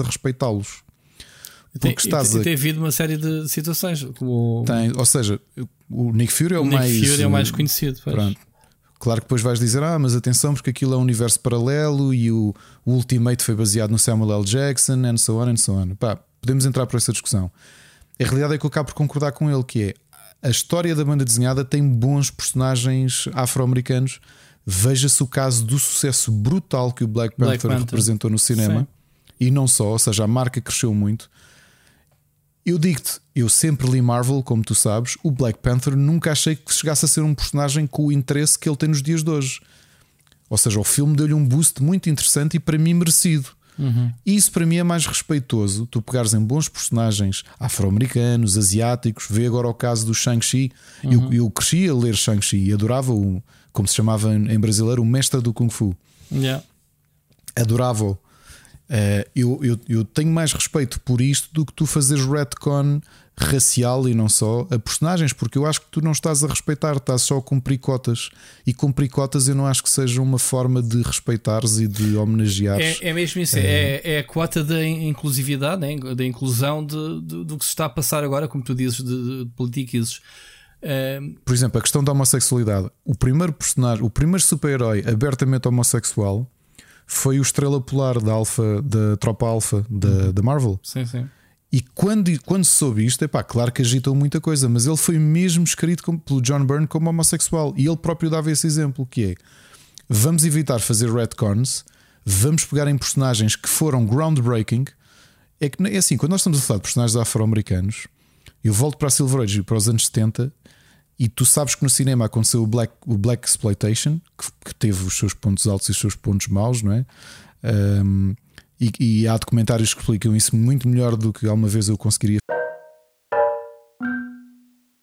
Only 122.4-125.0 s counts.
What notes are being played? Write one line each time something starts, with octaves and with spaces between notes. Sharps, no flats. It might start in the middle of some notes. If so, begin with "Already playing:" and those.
B4 C#5 D#5 F5 A#5 G6
A#4 C5 D5 G#5 B5 F6
B3 F6 G6